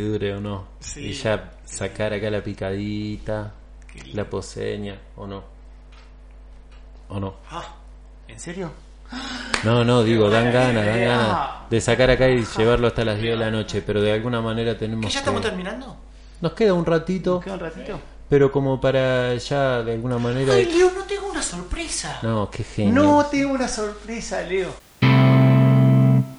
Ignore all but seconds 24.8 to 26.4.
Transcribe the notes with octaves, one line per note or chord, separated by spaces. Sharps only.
C2 C3 A3 C4 E4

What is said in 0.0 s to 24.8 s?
dure o no. Sí. Y ya sacar acá la picadita, la poseña, o no. O no. Ah, ¿en serio? No, no, digo, dan ganas, dan ganas de sacar acá y llevarlo hasta las 10 de la noche, pero de alguna manera tenemos ¿Que ya estamos que- terminando? Nos queda un ratito, ¿Nos queda un ratito? pero como para ya de alguna manera... Ay, Leo, no tengo una sorpresa. No, qué genio. No tengo una sorpresa, Leo.